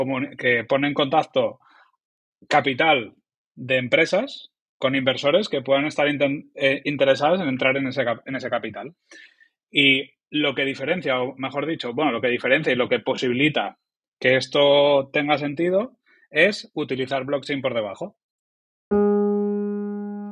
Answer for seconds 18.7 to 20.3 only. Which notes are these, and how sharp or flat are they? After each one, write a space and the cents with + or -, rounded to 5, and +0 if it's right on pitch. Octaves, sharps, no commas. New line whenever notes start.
G#3 -20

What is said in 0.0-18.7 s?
que pone en contacto capital de empresas con inversores que puedan estar eh, interesados en entrar en ese, en ese capital. Y lo que diferencia, o mejor dicho, bueno, lo que diferencia y lo que posibilita que esto tenga sentido es utilizar blockchain por debajo,